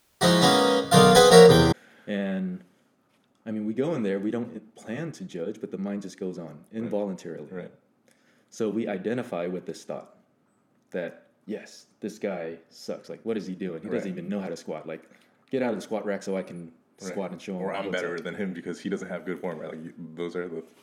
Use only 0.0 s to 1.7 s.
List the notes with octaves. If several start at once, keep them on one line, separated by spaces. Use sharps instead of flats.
F3 G#3 D#4 E4 F#4
G#3 A#3 B3 C#4 D#4
B1 D#3 F#3 D4 F4 F5
B3 C4 G#4 B4 F#5 G#5
F3 A#3 F#4 A#4 C#5 E5
E2 C3 G5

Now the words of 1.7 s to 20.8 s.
And I mean, we go in there, we don't plan to judge, but the mind just goes on involuntarily. Right. So we identify with this thought that, yes, this guy sucks. Like, what is he doing? He doesn't even know how to squat. Like, get out of the squat rack so I can Right. squat and show him. Or I'm better up. than him because he doesn't have good form, right? Like those are the